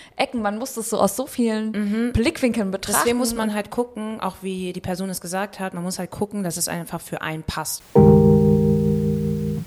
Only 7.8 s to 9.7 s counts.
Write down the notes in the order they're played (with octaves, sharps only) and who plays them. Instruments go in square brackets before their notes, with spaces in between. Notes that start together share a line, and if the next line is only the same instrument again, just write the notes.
[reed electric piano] C#2 G2 D#3 G#3 G4 A#4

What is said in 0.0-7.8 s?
Ecken. Man muss das so aus so vielen Blickwinkeln betrachten. Deswegen muss man halt gucken, auch wie die Person es gesagt hat, man muss halt gucken, dass es einfach für einen passt.